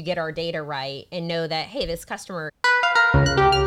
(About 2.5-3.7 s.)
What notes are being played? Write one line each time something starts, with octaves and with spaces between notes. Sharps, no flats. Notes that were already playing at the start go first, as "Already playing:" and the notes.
B4
F5
A#4
C#2
F#6
G4
F6